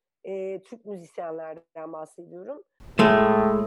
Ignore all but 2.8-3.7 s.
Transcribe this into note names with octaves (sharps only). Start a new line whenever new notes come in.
A2 G#3 A3